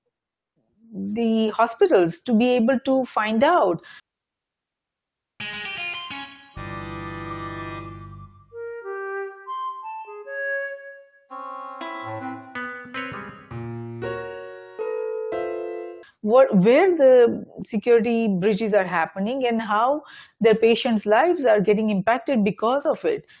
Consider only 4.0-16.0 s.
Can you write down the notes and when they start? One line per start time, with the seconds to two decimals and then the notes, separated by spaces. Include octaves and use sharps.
5.41 G#3
5.53 G#3
5.65 G4
5.78 F4
5.95 C6
6.11 C#4
6.56 G1 A#2 E3 G3 D4 D#5 C6 D6
8.53 A#4
8.83 G4
9.47 C6
9.83 A5
10.06 G#4
10.26 C#5
11.30 C4 C#4
11.81 E4
12.04 A2
12.20 C4 B4
12.55 B3
12.94 C4 B4 C#5
13.13 G3 G#3
13.51 A#2
14.02 F#4 A#4 C#5
14.79 A4 B4
15.32 F4 C5 E5